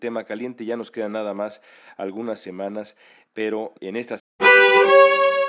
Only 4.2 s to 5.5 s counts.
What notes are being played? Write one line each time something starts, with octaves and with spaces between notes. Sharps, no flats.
G4 B4
C#5